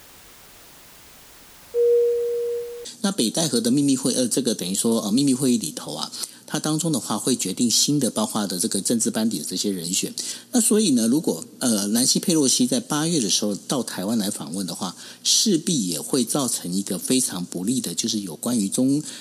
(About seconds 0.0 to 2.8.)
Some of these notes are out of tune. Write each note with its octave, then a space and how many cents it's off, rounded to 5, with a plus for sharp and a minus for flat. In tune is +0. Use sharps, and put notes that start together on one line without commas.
A#4 +35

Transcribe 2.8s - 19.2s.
那北戴河的秘密会呃这个等于说呃秘密会议里头啊。它当中的话会决定新的包括的这个政治班底的这些人选。那所以呢，如果呃南希佩洛西在八月的时候到台湾来访问的话，势必也会造成一个非常不利的，就是有关于中